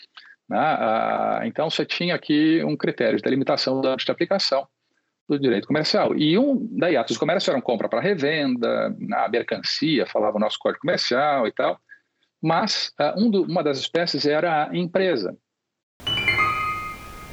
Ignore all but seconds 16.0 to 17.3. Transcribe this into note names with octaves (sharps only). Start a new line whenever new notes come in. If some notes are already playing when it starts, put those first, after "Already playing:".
F#7
D7
C7
D#6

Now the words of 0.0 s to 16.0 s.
Né? então, você tinha aqui um critério de delimitação do âmbito de aplicação do direito comercial. E um, daí, atos de comércio eram compra para revenda, na mercancia, falava o nosso código comercial e tal, mas uh, um do, uma das espécies era a empresa.